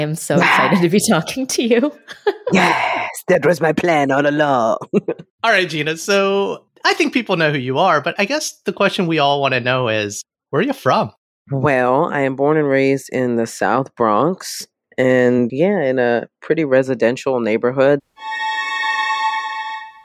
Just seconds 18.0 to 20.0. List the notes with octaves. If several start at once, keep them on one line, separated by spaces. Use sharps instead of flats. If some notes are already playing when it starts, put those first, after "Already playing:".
A5 C#6 A#6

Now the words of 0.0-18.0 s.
am so excited to be talking to you. yes, that was my plan all along. All right, Gina. So I think people know who you are, but I guess the question we all want to know is where are you from? Well, I am born and raised in the South Bronx. And yeah, in a pretty residential neighborhood